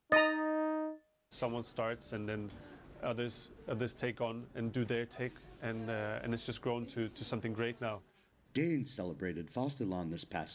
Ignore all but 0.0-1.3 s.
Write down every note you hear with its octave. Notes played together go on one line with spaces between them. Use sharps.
D#4 D#5 A#5 A6